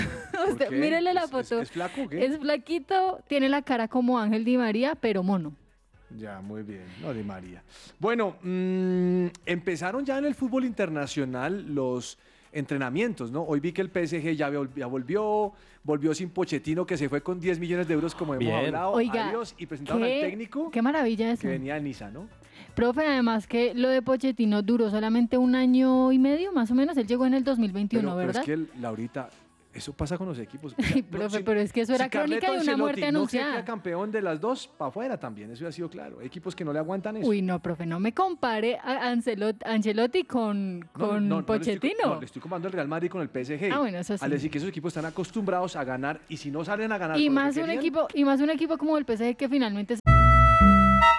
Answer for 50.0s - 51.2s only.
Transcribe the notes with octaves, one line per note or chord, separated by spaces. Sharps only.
B1 A#2 E5
C2 G3
E5 A#5